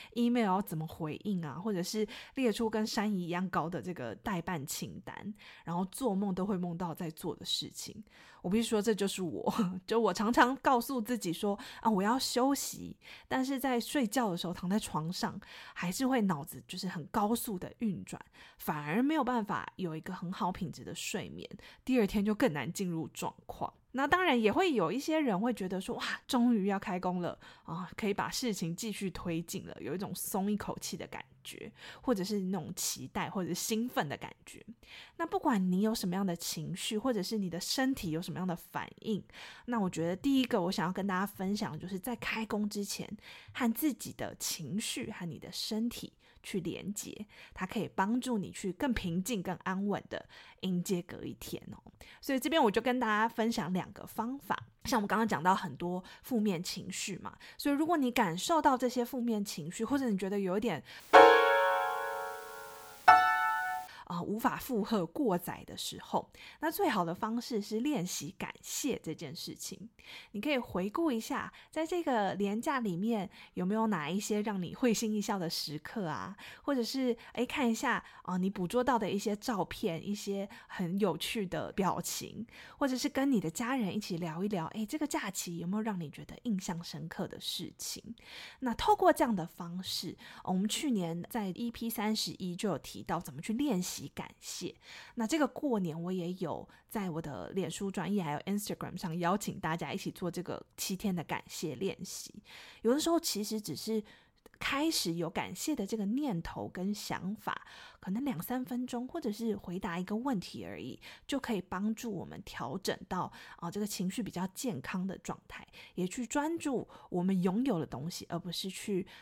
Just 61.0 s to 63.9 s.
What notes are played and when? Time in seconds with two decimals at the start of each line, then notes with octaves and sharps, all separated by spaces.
61.13 A4 A#4 C5 C#5 F#5 G#5
63.08 F#5 A5 E6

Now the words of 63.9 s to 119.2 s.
啊、无法负荷过载的时候，那最好的方式是练习感谢这件事情。你可以回顾一下，在这个连假里面有没有哪一些让你会心一笑的时刻啊，或者是诶看一下啊、你捕捉到的一些照片，一些很有趣的表情，或者是跟你的家人一起聊一聊，诶这个假期有没有让你觉得印象深刻的事？事情，那透过这样的方式，我们去年在 EP 三十一就有提到怎么去练习感谢。那这个过年我也有在我的脸书专业还有 Instagram 上邀请大家一起做这个七天的感谢练习。有的时候其实只是。开始有感谢的这个念头跟想法，可能两三分钟，或者是回答一个问题而已，就可以帮助我们调整到啊、这个情绪比较健康的状态，也去专注我们拥有的东西，而不是去